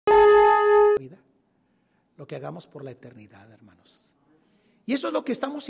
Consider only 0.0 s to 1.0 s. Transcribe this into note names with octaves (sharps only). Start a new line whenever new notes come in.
G#4 A5